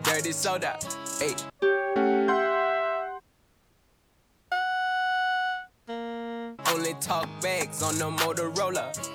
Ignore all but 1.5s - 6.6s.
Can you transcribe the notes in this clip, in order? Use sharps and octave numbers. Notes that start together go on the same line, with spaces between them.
G4 C#5
A3 C#4 F#5
E5 F#5 C6 G6
F#5
A#3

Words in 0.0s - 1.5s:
Dirty soda. Ayy,